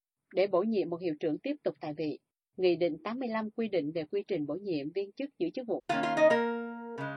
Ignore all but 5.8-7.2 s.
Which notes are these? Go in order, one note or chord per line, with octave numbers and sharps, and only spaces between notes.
D#3 A#3 C#4 F4 F5
F4 F5
D#4 D#5
A#3 A#4
C#3 G#3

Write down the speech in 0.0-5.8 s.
Để bổ nhiệm một hiệu trưởng tiếp tục tại vị, Nghị định 85 quy định về quy trình bổ nhiệm viên chức giữ chức vụ